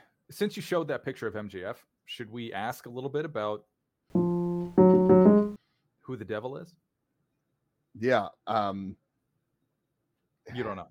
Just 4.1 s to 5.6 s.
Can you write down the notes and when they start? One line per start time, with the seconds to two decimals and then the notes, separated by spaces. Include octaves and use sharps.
4.15 F3
4.78 F#3
4.94 F#3
5.09 F#3
5.25 G#3